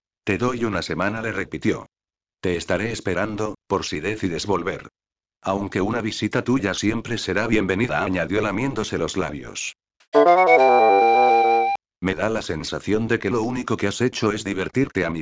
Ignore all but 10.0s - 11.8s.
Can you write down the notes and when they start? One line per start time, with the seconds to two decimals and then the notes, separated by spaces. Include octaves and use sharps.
10.14 D3 E5
10.25 F3 F5
10.36 F#3 F#5
10.47 E3 F#5
10.58 C3 G5
10.68 B2
10.79 A2
10.90 G2
11.01 A#2
11.15 B2
11.30 A#2
11.44 A#2